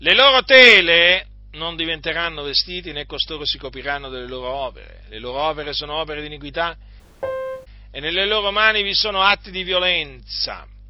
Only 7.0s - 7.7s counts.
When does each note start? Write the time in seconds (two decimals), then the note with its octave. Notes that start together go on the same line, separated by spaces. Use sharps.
7.23 C5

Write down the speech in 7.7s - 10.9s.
e nelle loro mani vi sono atti di violenza.